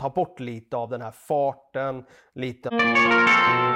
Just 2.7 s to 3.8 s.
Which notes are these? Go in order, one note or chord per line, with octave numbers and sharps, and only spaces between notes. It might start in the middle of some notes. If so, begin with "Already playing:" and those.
Already playing: A#3
A#2 D5
C#5
F3
A#4
C4 A4
B2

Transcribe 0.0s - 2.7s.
tar bort lite av den här farten, lite